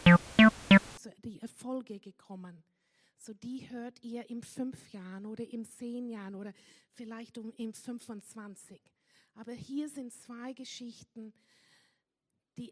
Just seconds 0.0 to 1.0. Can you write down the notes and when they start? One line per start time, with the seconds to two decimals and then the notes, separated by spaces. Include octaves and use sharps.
0.06 F3
0.39 A3
0.71 G3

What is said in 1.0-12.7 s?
zu die Erfolge gekommen. So die hört ihr in fünf Jahren oder in zehn Jahren oder vielleicht um in 25. Aber hier sind zwei Geschichten, die